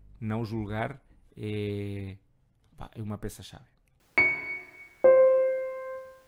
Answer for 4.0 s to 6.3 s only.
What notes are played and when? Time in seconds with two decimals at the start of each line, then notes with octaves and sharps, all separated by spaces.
4.18 C#7
5.04 C5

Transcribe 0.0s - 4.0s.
não julgar é, pá, é uma peça-chave